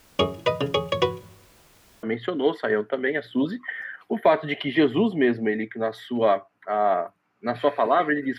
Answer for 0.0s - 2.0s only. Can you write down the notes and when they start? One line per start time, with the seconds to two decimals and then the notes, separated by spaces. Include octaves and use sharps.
0.19 F#2 G#4 C#5
0.46 B4 D#5
0.61 C#3
0.74 G#4 C#5
0.92 C#5
1.02 F#4 B4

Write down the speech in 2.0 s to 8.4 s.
mencionou, saiu também, a Suzy, o fato de que Jesus mesmo, ele na sua, a, na sua palavra, ele diz